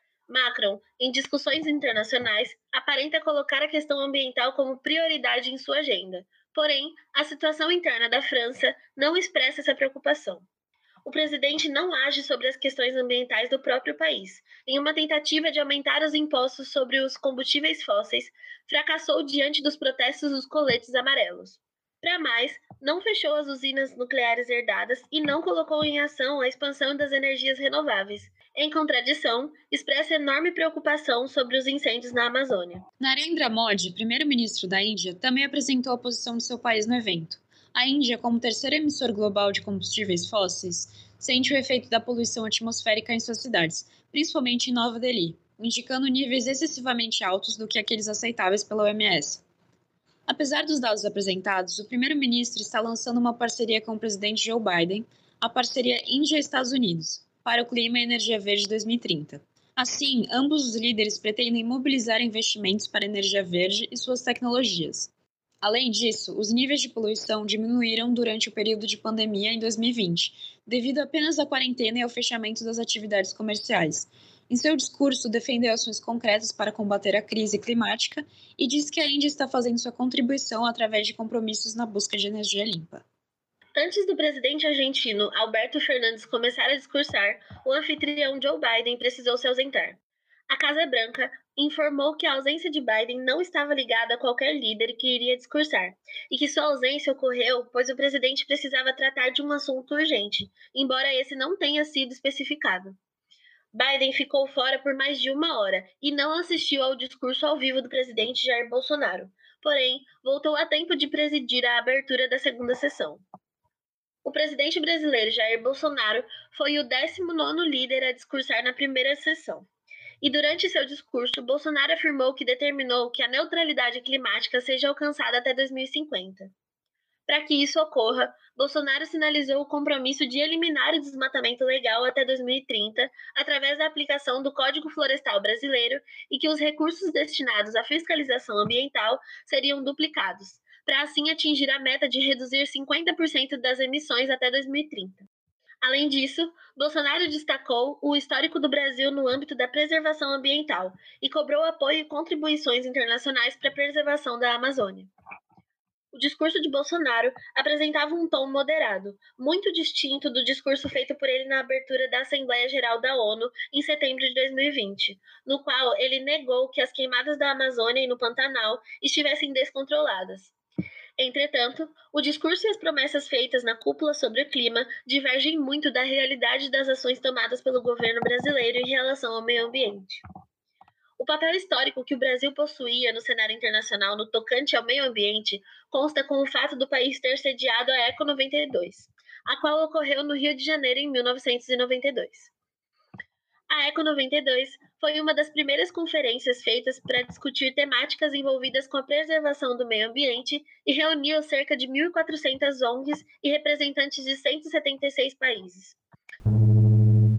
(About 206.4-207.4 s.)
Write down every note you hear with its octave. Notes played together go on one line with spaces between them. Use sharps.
A2 G#3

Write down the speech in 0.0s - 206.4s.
Macron, em discussões internacionais, aparenta colocar a questão ambiental como prioridade em sua agenda. Porém, a situação interna da França não expressa essa preocupação o presidente não age sobre as questões ambientais do próprio país. Em uma tentativa de aumentar os impostos sobre os combustíveis fósseis, fracassou diante dos protestos dos coletes amarelos. Para mais, não fechou as usinas nucleares herdadas e não colocou em ação a expansão das energias renováveis. Em contradição, expressa enorme preocupação sobre os incêndios na Amazônia. Narendra Modi, primeiro-ministro da Índia, também apresentou a posição de seu país no evento. A Índia, como terceiro emissor global de combustíveis fósseis, sente o efeito da poluição atmosférica em suas cidades, principalmente em Nova Delhi, indicando níveis excessivamente altos do que aqueles aceitáveis pela OMS. Apesar dos dados apresentados, o primeiro-ministro está lançando uma parceria com o presidente Joe Biden, a parceria Índia-Estados Unidos, para o Clima e Energia Verde 2030. Assim, ambos os líderes pretendem mobilizar investimentos para energia verde e suas tecnologias. Além disso, os níveis de poluição diminuíram durante o período de pandemia em 2020, devido apenas à quarentena e ao fechamento das atividades comerciais, em seu discurso, defendeu ações concretas para combater a crise climática e disse que a Índia está fazendo sua contribuição através de compromissos na busca de energia limpa. Antes do presidente argentino Alberto Fernandes começar a discursar, o anfitrião Joe Biden precisou se ausentar. A Casa Branca informou que a ausência de Biden não estava ligada a qualquer líder que iria discursar, e que sua ausência ocorreu pois o presidente precisava tratar de um assunto urgente, embora esse não tenha sido especificado. Biden ficou fora por mais de uma hora e não assistiu ao discurso ao vivo do presidente Jair Bolsonaro. Porém, voltou a tempo de presidir a abertura da segunda sessão. O presidente brasileiro Jair Bolsonaro foi o 19 líder a discursar na primeira sessão. E durante seu discurso, Bolsonaro afirmou que determinou que a neutralidade climática seja alcançada até 2050. Para que isso ocorra, Bolsonaro sinalizou o compromisso de eliminar o desmatamento legal até 2030 através da aplicação do Código Florestal Brasileiro e que os recursos destinados à fiscalização ambiental seriam duplicados, para assim atingir a meta de reduzir 50% das emissões até 2030. Além disso, Bolsonaro destacou o histórico do Brasil no âmbito da preservação ambiental e cobrou apoio e contribuições internacionais para a preservação da Amazônia. O discurso de Bolsonaro apresentava um tom moderado, muito distinto do discurso feito por ele na abertura da Assembleia Geral da ONU em setembro de 2020, no qual ele negou que as queimadas da Amazônia e no Pantanal estivessem descontroladas. Entretanto, o discurso e as promessas feitas na cúpula sobre o clima divergem muito da realidade das ações tomadas pelo governo brasileiro em relação ao meio ambiente. O papel histórico que o Brasil possuía no cenário internacional no tocante ao meio ambiente consta com o fato do país ter sediado a Eco 92, a qual ocorreu no Rio de Janeiro em 1992. A Eco 92 foi uma das primeiras conferências feitas para discutir temáticas envolvidas com a preservação do meio ambiente e reuniu cerca de 1.400 ONGs e representantes de 176 países.